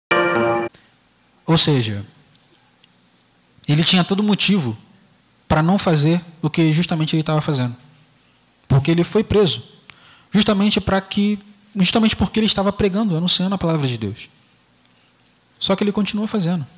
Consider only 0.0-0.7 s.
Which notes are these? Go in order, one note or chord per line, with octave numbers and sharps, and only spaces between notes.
F3 A#4 D5
A#2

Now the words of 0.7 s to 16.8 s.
Ou seja, ele tinha todo motivo para não fazer o que justamente ele estava fazendo. Porque ele foi preso. Justamente para que justamente porque ele estava pregando, anunciando a palavra de Deus. Só que ele continua fazendo.